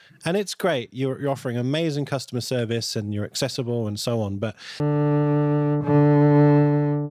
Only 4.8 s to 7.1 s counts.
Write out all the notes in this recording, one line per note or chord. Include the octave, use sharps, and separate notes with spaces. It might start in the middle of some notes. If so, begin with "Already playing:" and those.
Already playing: D3
D3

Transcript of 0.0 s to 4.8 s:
and it's great. You're, you're offering amazing customer service and you're accessible and so on. But